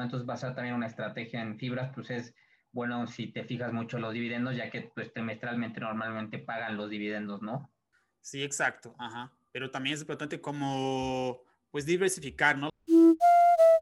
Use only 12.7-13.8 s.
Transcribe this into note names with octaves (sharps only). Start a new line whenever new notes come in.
E4
F5
E5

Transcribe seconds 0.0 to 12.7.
Entonces basar también una estrategia en fibras, pues es bueno si te fijas mucho los dividendos, ya que pues trimestralmente normalmente pagan los dividendos, ¿no? Sí, exacto, ajá. Pero también es importante como pues diversificar, ¿no?